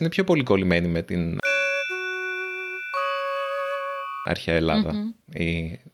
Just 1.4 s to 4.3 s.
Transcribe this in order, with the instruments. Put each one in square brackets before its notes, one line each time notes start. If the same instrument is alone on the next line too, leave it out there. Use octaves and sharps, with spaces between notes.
[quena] C#5 [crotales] F#6 D7 E7
[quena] F#4
[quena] C#5 [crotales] C#6 D#6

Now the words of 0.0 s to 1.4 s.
είναι πιο πολύ κολλημένοι με την